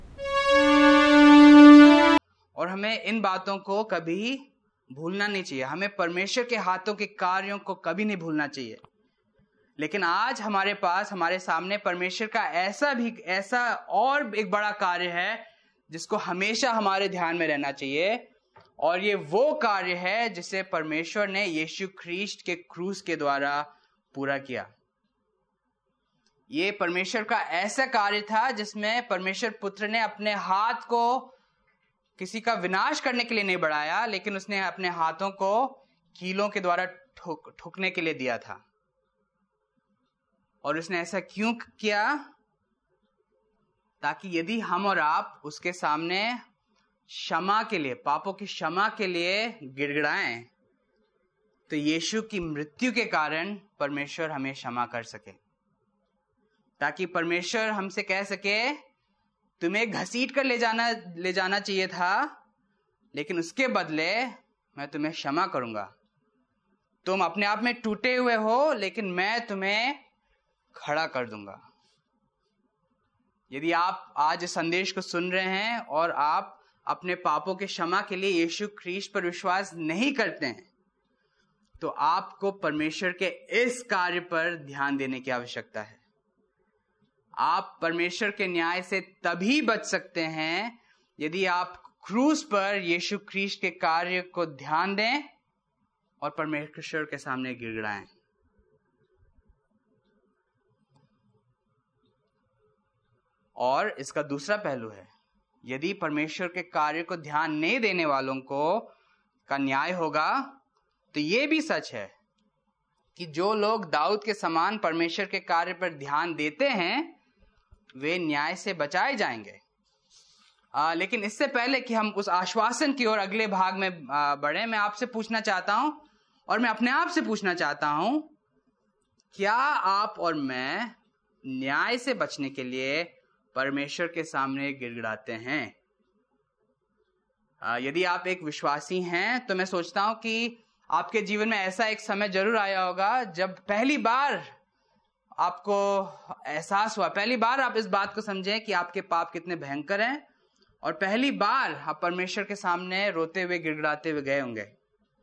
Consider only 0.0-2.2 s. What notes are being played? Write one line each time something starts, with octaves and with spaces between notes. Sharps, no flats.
C#5
D4
D4
D4
D4
E4